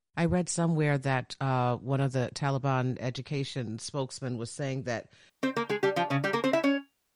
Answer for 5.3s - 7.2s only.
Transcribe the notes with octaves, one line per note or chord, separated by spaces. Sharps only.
C4 C5
A#3 A#4
G#3 G#4
G3 G4
F3 F4
C#3 C#4
G3 G4
A#3 A#4
C4 C5
E4 E5
C#4 C#5